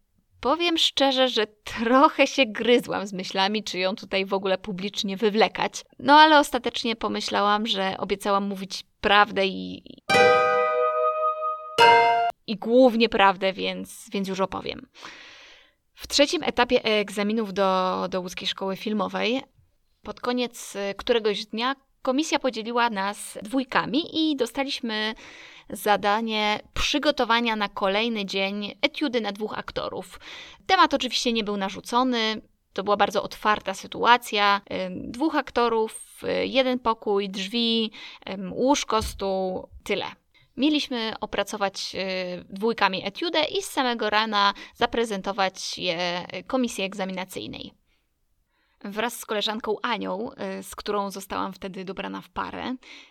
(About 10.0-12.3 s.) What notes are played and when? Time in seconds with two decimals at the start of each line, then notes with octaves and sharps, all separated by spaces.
10.10 B4 D#5 G5
11.78 A#4 F5 A#5 G6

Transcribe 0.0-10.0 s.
Powiem szczerze, że trochę się gryzłam z myślami, czy ją tutaj w ogóle publicznie wywlekać. No ale ostatecznie pomyślałam, że obiecałam mówić prawdę i,